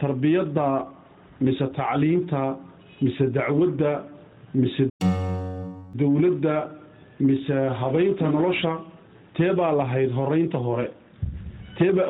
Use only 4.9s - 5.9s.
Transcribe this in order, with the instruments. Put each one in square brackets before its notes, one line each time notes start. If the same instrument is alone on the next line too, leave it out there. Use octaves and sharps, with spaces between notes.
[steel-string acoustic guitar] F#2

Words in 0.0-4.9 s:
tarbiyadda mise tacliimta mise dacwadda mise